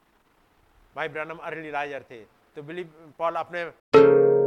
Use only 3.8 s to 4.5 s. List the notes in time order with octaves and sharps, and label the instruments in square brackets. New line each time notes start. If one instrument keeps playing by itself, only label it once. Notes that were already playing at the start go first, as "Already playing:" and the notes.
[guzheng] C#3 F3 A#3 D#4 [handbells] A4